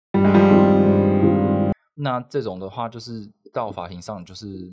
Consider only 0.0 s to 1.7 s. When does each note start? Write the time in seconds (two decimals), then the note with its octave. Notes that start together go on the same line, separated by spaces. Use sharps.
0.14 G2 G3
0.25 G#3
0.34 F3 G3
0.51 D#3 G#3 C4 F4
0.87 G2
1.23 D#3 G#3 C4 F4